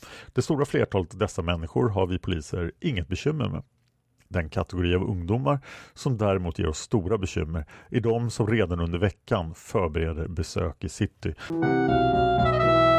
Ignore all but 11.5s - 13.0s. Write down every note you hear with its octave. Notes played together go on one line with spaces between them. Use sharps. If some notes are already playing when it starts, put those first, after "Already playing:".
Already playing: E3
C3 F#5
B1 F5
B1 F5
B1 F5
E5
D#5
E3 E5